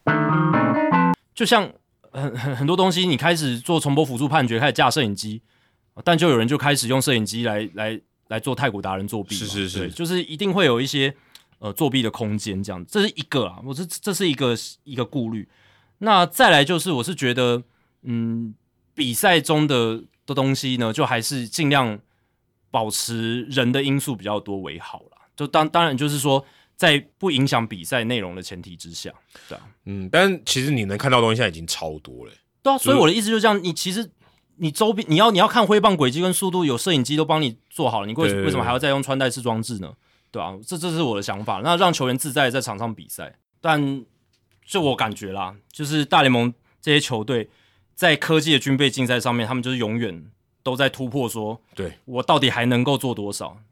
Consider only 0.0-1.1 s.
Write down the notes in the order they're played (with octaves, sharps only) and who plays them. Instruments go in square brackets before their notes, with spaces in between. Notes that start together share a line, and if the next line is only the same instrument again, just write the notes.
[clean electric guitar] D3 D#3 A3
D#3 F3
A#2 C#3 A3 C4 D4 D#4
D4 D#4
F3 C4 B4 A5